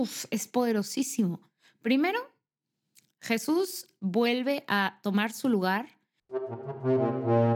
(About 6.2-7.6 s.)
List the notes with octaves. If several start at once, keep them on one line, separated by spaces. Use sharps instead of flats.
C3
A#2
C#3
C3
A#2
A#2